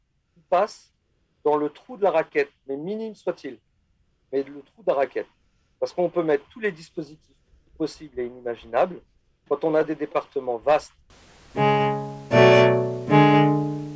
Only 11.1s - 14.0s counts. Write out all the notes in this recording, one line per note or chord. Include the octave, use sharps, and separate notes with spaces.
C#3 G#3
B2 F#3 A3 D5
D3 G#3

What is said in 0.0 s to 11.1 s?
qui passent dans le trou de la raquette, mais minime soit-il, mais le trou de la raquette. Parce qu'on peut mettre tous les dispositifs possibles et inimaginables, quand on a des départements vastes,